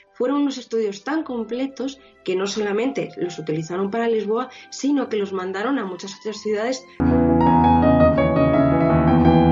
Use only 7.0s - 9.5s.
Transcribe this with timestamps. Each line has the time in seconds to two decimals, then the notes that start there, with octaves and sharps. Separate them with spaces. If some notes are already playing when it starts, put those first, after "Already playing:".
Already playing: E2 C#3
7.11 E3
7.29 E3
7.41 A#5
7.46 E2 G#5
7.64 E2 G#5
7.82 C#3 D#5
8.00 D#2 D#5
8.18 E3 C#5
8.36 C#3 D#5
8.53 C#3 E5
8.71 E3
8.80 E5
8.90 D#2
9.07 E2 G5
9.25 E3 G5